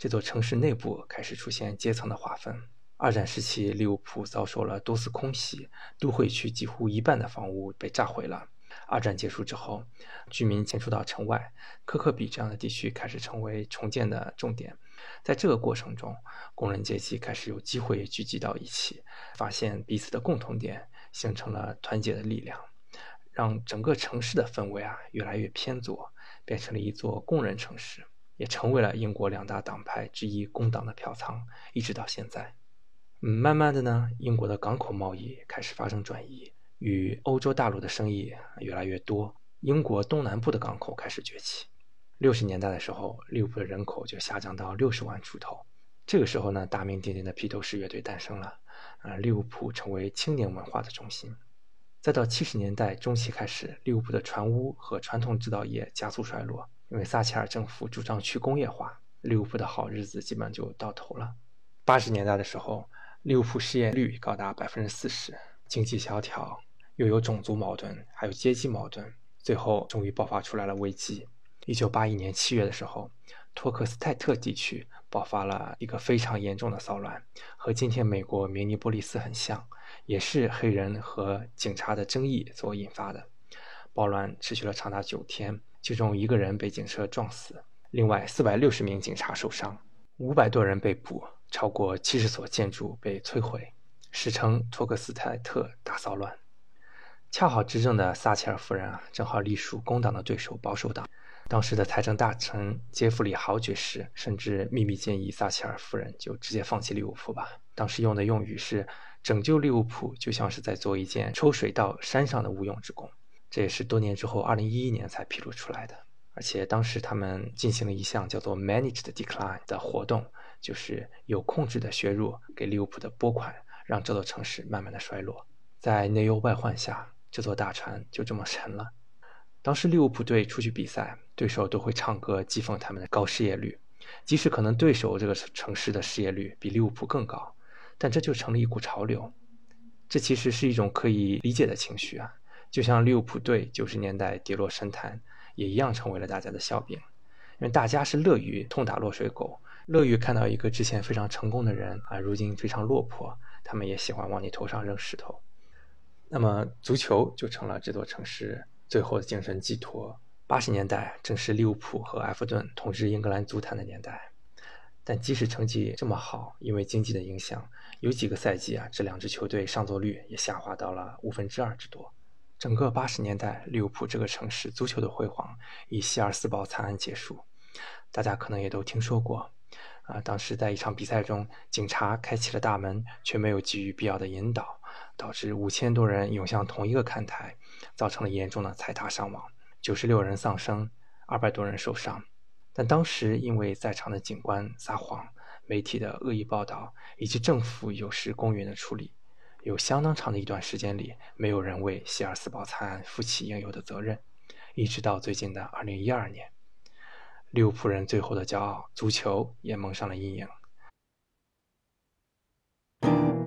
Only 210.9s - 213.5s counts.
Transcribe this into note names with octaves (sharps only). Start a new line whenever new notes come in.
E2 B2 D#3 E3 A#3 D4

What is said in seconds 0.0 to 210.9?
这座城市内部开始出现阶层的划分。二战时期，利物浦遭受了多次空袭，都会区几乎一半的房屋被炸毁了。二战结束之后，居民迁出到城外，科克比这样的地区开始成为重建的重点。在这个过程中，工人阶级开始有机会聚集到一起，发现彼此的共同点，形成了团结的力量，让整个城市的氛围啊越来越偏左，变成了一座工人城市，也成为了英国两大党派之一工党的票仓，一直到现在。慢慢的呢，英国的港口贸易开始发生转移。与欧洲大陆的生意越来越多，英国东南部的港口开始崛起。六十年代的时候，利物浦的人口就下降到六十万出头。这个时候呢，大名鼎鼎的披头士乐队诞生了，啊，利物浦成为青年文化的中心。再到七十年代中期开始，利物浦的船坞和传统制造业加速衰落，因为撒切尔政府主张去工业化，利物浦的好日子基本就到头了。八十年代的时候，利物浦失业率高达百分之四十。经济萧条，又有种族矛盾，还有阶级矛盾，最后终于爆发出来了危机。一九八一年七月的时候，托克斯泰特地区爆发了一个非常严重的骚乱，和今天美国明尼波利斯很像，也是黑人和警察的争议所引发的。暴乱持续了长达九天，其中一个人被警车撞死，另外四百六十名警察受伤，五百多人被捕，超过七十所建筑被摧毁。史称托克斯泰特大骚乱，恰好执政的撒切尔夫人啊，正好隶属工党的对手保守党。当时的财政大臣杰弗里豪爵士甚至秘密建议撒切尔夫人就直接放弃利物浦吧。当时用的用语是“拯救利物浦就像是在做一件抽水到山上的无用之功”，这也是多年之后，二零一一年才披露出来的。而且当时他们进行了一项叫做 “managed decline” 的活动，就是有控制的削弱给利物浦的拨款。让这座城市慢慢的衰落，在内忧外患下，这座大船就这么沉了。当时利物浦队出去比赛，对手都会唱歌讥讽他们的高失业率，即使可能对手这个城市的失业率比利物浦更高，但这就成了一股潮流。这其实是一种可以理解的情绪啊，就像利物浦队九十年代跌落神坛，也一样成为了大家的笑柄，因为大家是乐于痛打落水狗，乐于看到一个之前非常成功的人啊，如今非常落魄。他们也喜欢往你头上扔石头，那么足球就成了这座城市最后的精神寄托。八十年代正是利物浦和埃弗顿统治英格兰足坛的年代，但即使成绩这么好，因为经济的影响，有几个赛季啊，这两支球队上座率也下滑到了五分之二之多。整个八十年代，利物浦这个城市足球的辉煌以希尔斯堡惨案结束，大家可能也都听说过。啊！当时在一场比赛中，警察开启了大门，却没有给予必要的引导，导致五千多人涌向同一个看台，造成了严重的踩踏伤亡，九十六人丧生，二百多人受伤。但当时因为在场的警官撒谎、媒体的恶意报道以及政府有失公允的处理，有相当长的一段时间里，没有人为希尔斯堡惨案负起应有的责任，一直到最近的二零一二年。利物浦人最后的骄傲，足球也蒙上了阴影。